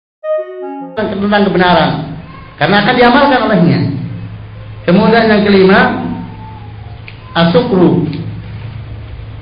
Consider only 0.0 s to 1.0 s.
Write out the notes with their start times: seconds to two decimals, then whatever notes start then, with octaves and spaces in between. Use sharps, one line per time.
0.24 D#5
0.38 F#4
0.62 C#4
0.81 F3